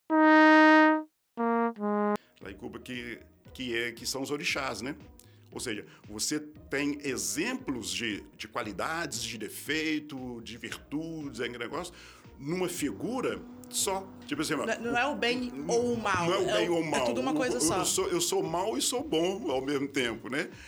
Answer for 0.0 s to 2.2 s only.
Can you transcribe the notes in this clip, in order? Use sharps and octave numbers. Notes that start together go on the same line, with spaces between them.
D#4
A#3
G#3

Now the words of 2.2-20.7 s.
Lá em Cuba, que, que, é, que são os orixás, né? Ou seja, você tem exemplos de, de qualidades, de defeito, de virtudes, é negócio, numa figura só. Tipo assim, Não é- não é o bem ou o mal, Não é o é bem o- ou o mal. é tudo uma coisa eu, só. Eu sou, eu sou mal e sou bom ao mesmo tempo, né?